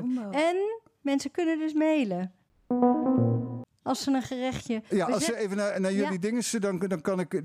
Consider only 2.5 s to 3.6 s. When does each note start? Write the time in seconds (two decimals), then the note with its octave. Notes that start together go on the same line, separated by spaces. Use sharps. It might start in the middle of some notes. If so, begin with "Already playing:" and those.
2.71 B3
2.82 B3
2.94 D#4
3.06 C4
3.18 A#2